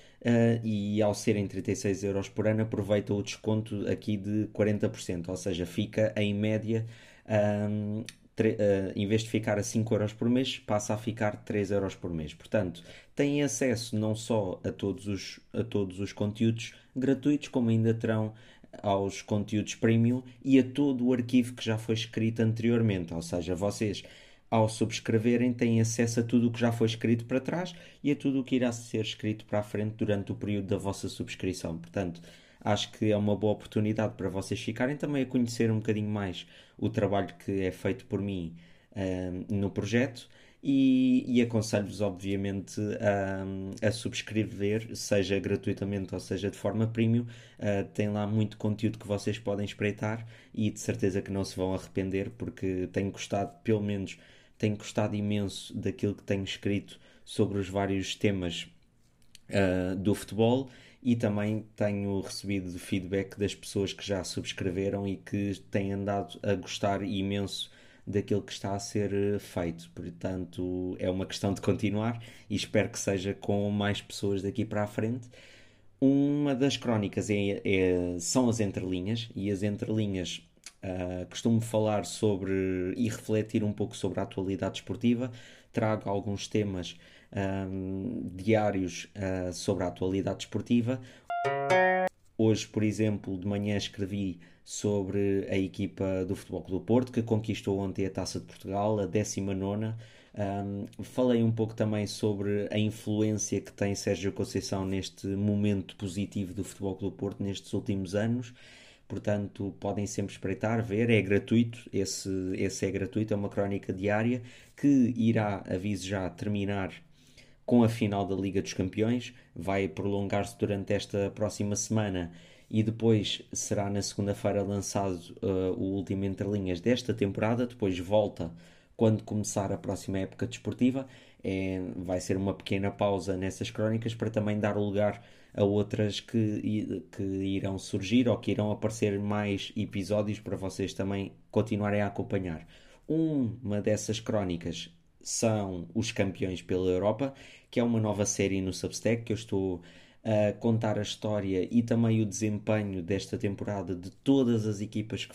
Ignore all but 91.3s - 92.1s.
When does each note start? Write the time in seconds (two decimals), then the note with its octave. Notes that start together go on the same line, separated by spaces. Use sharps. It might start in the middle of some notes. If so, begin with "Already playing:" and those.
Already playing: F5
91.45 C#3
91.70 F#3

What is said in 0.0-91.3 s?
Uh, e ao serem 36 euros por ano, aproveita o desconto aqui de 40%, ou seja, fica em média um, Uh, em vez de ficar a 5 euros por mês, passa a ficar 3 euros por mês. Portanto, têm acesso não só a todos os, a todos os conteúdos gratuitos, como ainda terão aos conteúdos premium e a todo o arquivo que já foi escrito anteriormente. Ou seja, vocês, ao subscreverem, têm acesso a tudo o que já foi escrito para trás e a tudo o que irá ser escrito para a frente durante o período da vossa subscrição. Portanto, acho que é uma boa oportunidade para vocês ficarem também a conhecer um bocadinho mais o trabalho que é feito por mim uh, no projeto. E, e aconselho-vos, obviamente, a, a, subscrever, seja gratuitamente ou seja de forma premium. Uh, tem lá muito conteúdo que vocês podem espreitar e de certeza que não se vão arrepender, porque tenho gostado, pelo menos, tenho gostado imenso daquilo que tenho escrito sobre os vários temas uh, do futebol e também tenho recebido feedback das pessoas que já subscreveram e que têm andado a gostar imenso daquilo que está a ser eh, feito. Portanto, é uma questão de continuar e espero que seja com mais pessoas daqui para a frente. Uma das crónicas é, é são as entrelinhas e as entrelinhas uh, costumo falar sobre e refletir um pouco sobre a atualidade esportiva. Trago alguns temas um, diários uh, sobre a atualidade esportiva.